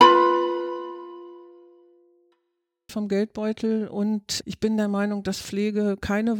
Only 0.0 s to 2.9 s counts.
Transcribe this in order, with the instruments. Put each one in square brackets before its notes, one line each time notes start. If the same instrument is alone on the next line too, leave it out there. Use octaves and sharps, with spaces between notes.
[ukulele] F4 B4 B5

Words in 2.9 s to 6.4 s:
vom Geldbeutel. Und ich bin der Meinung, dass Pflege keine